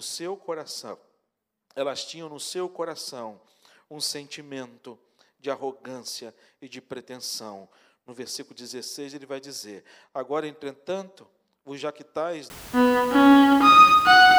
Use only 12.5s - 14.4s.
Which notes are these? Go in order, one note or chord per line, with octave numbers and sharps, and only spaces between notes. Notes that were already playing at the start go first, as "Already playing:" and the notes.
B3
C#4
D#6
F#5